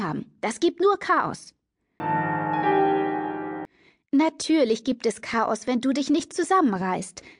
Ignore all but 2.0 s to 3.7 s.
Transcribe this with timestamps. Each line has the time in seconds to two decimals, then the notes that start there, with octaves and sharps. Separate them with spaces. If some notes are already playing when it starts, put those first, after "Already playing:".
Already playing: A#1 G#2 D#3 A5
2.53 G#5
2.63 G4 G5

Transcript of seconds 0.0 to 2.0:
haben. Das gibt nur Chaos.